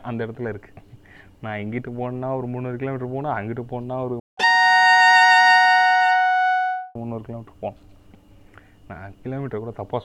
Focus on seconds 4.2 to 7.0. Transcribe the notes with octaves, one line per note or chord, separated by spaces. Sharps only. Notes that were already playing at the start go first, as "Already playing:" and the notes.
F#5 A#5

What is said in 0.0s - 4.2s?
அந்த இடத்துல இருக்குது நான் இங்கிட்டு போகணுன்னா ஒரு முந்நூறு கிலோமீட்டர் போகணும் அங்கிட்டு போகணுன்னா ஒரு